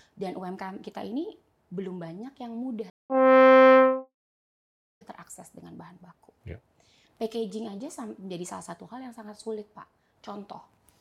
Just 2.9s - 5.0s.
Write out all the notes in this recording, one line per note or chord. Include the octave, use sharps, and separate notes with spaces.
C4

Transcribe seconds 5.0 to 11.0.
terakses dengan bahan baku. Ya. Packaging aja menjadi salah satu hal yang sangat sulit, Pak. Contoh,